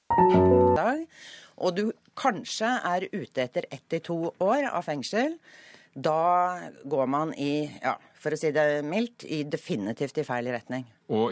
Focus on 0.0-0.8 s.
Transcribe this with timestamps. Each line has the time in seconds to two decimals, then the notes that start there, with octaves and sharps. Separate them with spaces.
0.10 A#5
0.18 F#3 A5
0.34 F#2
0.51 B3